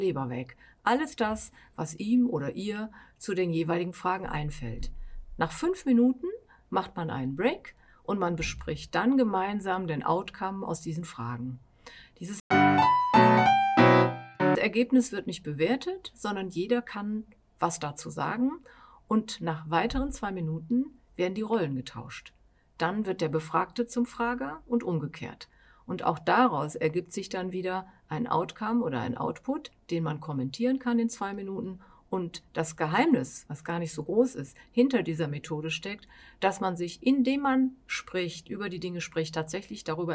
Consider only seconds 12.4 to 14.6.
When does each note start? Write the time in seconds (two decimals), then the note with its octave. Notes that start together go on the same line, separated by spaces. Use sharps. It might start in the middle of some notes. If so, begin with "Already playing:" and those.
12.50 G2 D3 G3 F#5
12.78 A5
12.82 B5
13.14 B2 F#3 A3 A5
13.37 F#5
13.46 G5
13.77 B2 F#3 C4 E4
14.40 D3 F#3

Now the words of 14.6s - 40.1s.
Ergebnis wird nicht bewertet, sondern jeder kann was dazu sagen und nach weiteren zwei Minuten werden die Rollen getauscht. Dann wird der Befragte zum Frager und umgekehrt. Und auch daraus ergibt sich dann wieder ein Outcome oder ein Output, den man kommentieren kann in zwei Minuten und das Geheimnis, was gar nicht so groß ist, hinter dieser Methode steckt, dass man sich, indem man spricht, über die Dinge spricht, tatsächlich darüber